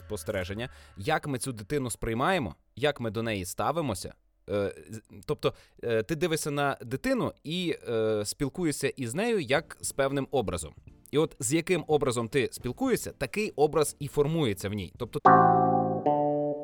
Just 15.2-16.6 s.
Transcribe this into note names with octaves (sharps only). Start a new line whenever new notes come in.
A1 C4 F#4 G4
D3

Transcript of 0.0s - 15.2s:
спостереження, як ми цю дитину сприймаємо, як ми до неї ставимося. Е, тобто е, ти дивишся на дитину і е, спілкуєшся із нею як з певним образом. І от з яким образом ти спілкуєшся, такий образ і формується в ній. Тобто